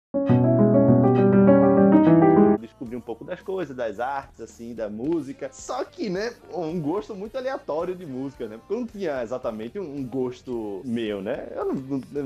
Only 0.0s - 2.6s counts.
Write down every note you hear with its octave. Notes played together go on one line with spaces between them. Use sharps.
C#4
B2
E4
G#3
C#4
B2
G4
G3
G3
C#4
G4
G3
D#4
E3
G4
G#3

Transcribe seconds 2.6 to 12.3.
descobrir um pouco das coisas, das artes, assim, da música. Só que, né, um gosto muito aleatório de música, né? Porque eu não tinha exatamente um gosto meu, né? Eu não, não,